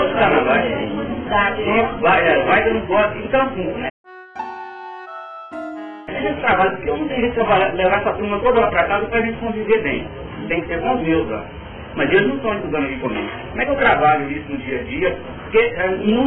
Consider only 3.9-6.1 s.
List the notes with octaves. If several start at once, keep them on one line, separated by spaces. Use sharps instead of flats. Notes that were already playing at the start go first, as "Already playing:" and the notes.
F#4
F#4 G5 A5
E5
D#4 F4 E5
G#3